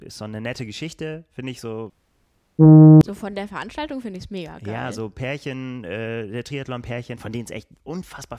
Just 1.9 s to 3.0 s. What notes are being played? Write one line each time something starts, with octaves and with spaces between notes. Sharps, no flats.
D#3